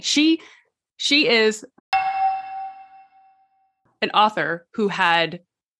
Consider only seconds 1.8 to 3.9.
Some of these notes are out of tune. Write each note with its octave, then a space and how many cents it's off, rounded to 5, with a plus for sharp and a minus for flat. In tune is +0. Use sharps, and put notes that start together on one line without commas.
G5 -30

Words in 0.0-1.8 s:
She she is